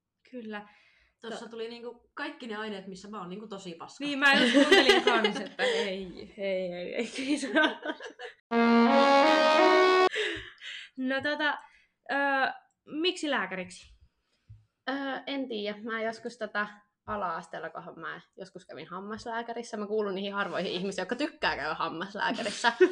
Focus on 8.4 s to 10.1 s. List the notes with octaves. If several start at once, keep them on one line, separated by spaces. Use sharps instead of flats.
A#3
C#4
D#4
F#4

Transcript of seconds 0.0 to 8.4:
Kyllä. Tuossa tuli niinku kaikki ne aineet, missä mä oon niinku tosi paska. Niin, mä just kuuntelin kans, että ei, ei, ei, ei, kiitos.